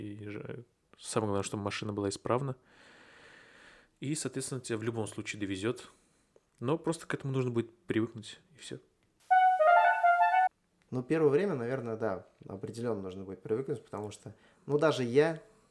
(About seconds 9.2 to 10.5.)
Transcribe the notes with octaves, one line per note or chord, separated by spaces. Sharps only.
F#5
D#5
F5
A5
F#5
F5
A5
F#5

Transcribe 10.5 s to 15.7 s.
Ну, первое время, наверное, да, определенно нужно будет привыкнуть, потому что, ну, даже я